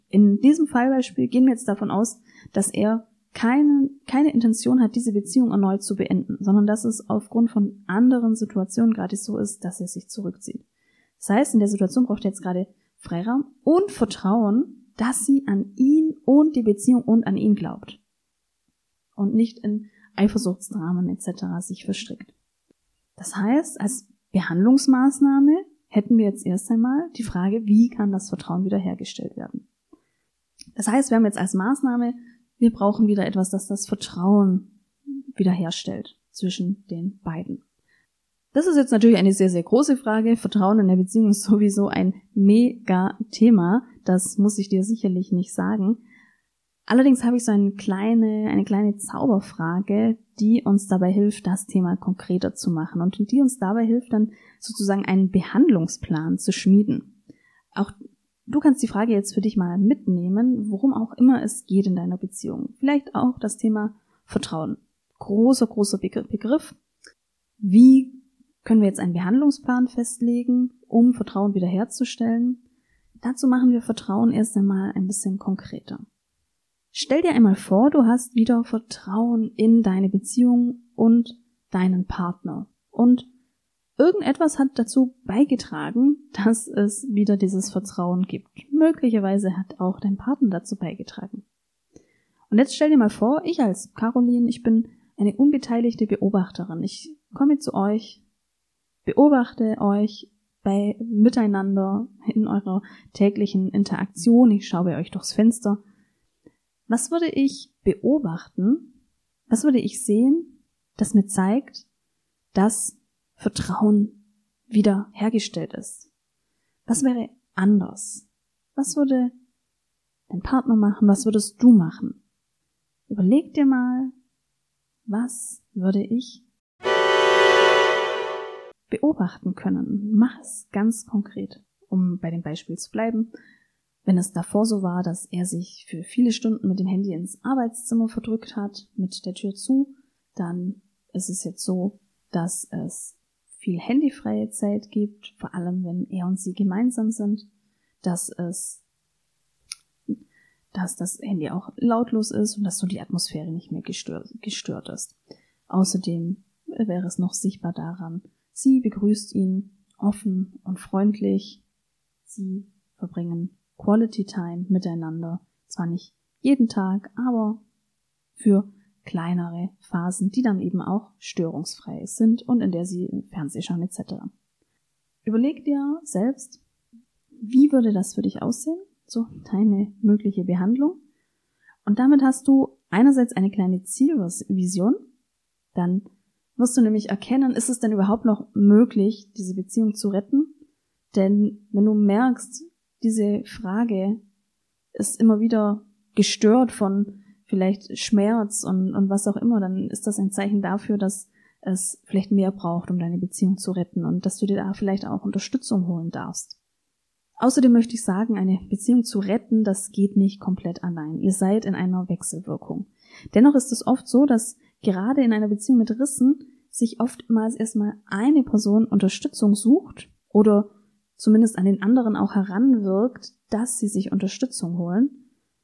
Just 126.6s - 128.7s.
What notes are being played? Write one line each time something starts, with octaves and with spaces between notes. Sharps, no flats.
F#4 G4 A4 B4 C#5 D#5